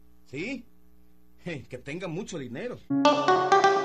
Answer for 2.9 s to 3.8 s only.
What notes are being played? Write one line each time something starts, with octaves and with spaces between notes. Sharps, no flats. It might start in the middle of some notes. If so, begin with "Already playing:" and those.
Already playing: C#3 C#4
D4
F#4
G4
G4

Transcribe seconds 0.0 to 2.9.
¿Sí? Que tenga mucho dinero.